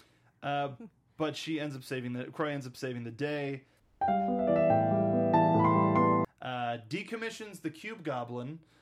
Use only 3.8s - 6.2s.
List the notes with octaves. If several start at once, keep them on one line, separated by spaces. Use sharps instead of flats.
G5
G3 F5
B3
E5
E3 D5
E5
A2 G5
G3
B3
E3 A5
A2 B5
C6
G3
B3 C6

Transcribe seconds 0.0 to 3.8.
Uh, but she ends up saving the Croy ends up saving the day.